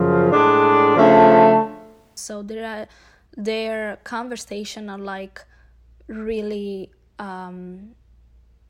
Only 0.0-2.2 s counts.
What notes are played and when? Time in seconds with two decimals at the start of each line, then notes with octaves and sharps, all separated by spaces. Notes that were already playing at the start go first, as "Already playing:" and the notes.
Already playing: F#2 C#3 F3
0.30 A2 G#3 D4
0.95 C#3 F3 A3 D4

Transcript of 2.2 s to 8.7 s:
So their their conversation are like really um,